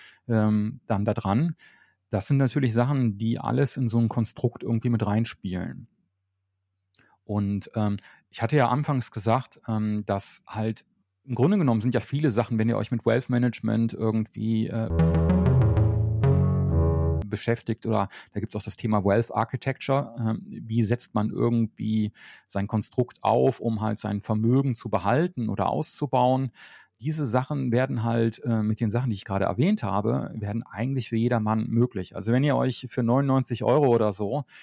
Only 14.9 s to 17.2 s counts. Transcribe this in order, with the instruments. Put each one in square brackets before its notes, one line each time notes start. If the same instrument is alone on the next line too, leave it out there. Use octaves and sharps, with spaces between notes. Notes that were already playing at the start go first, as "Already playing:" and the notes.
Already playing: [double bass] E2
[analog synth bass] E3
E3
F#3
C3
A2
A2
[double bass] F#2 [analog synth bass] C#3
[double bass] E2